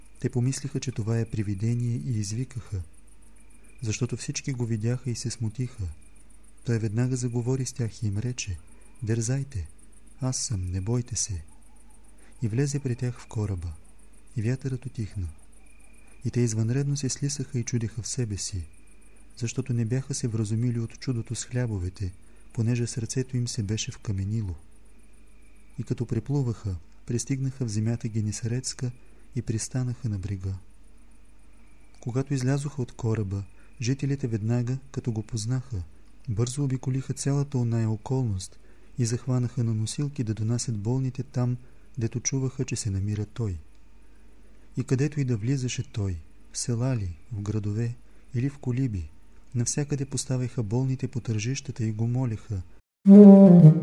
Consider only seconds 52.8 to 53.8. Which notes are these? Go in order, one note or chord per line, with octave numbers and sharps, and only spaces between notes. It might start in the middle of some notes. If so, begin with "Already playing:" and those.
G3
G#3
G3
F3
D#3